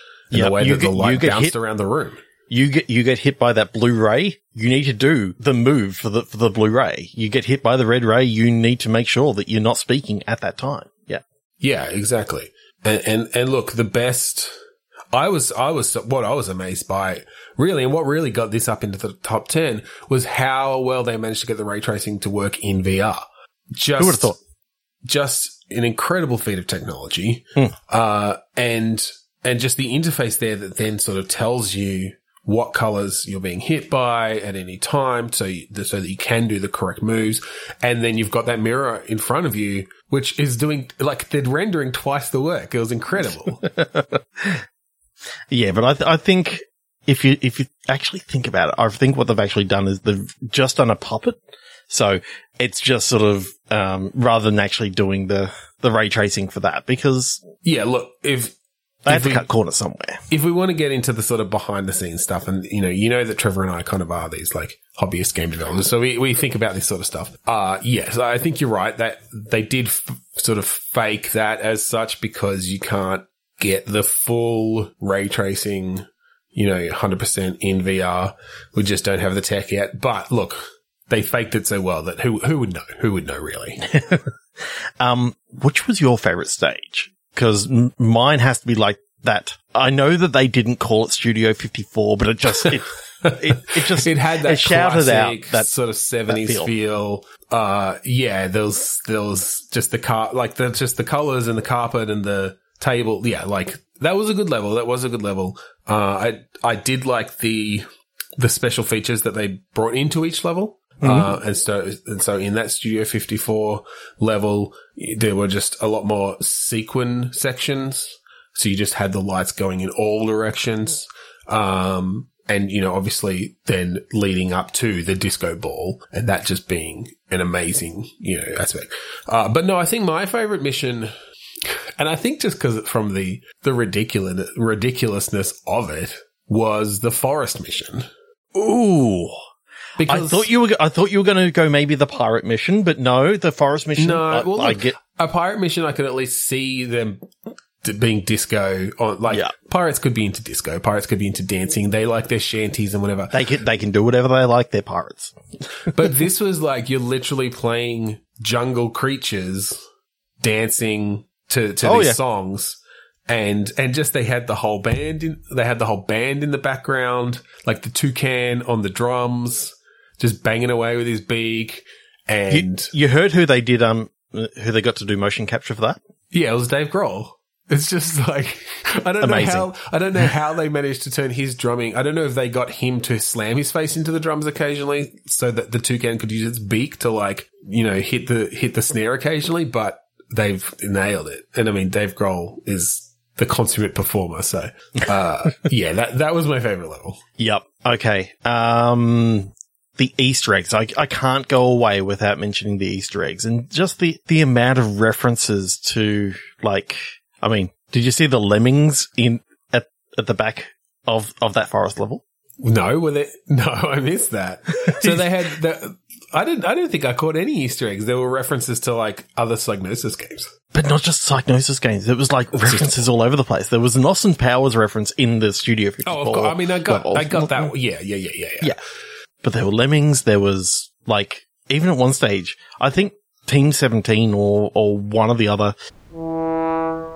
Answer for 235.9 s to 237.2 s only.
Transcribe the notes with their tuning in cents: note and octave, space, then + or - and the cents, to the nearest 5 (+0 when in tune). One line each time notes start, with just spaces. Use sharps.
E3 -25